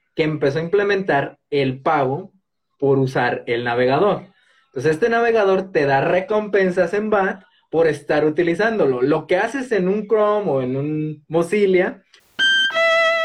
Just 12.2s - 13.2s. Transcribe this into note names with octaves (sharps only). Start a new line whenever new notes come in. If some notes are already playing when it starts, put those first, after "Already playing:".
G6
E5